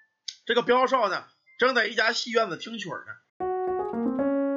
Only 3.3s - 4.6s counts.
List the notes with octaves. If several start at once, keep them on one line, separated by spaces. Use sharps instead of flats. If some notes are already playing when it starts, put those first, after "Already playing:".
F#4
F#4
G#4
A#3
C4
C#4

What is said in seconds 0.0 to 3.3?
这个彪少呢，正在一家戏院子听曲呢。